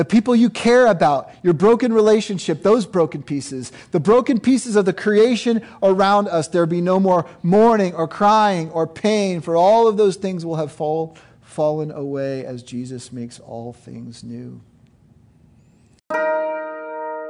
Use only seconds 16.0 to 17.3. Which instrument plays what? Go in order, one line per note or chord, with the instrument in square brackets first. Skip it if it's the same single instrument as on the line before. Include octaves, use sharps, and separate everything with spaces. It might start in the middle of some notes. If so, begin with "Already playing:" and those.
[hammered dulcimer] D#4 A#4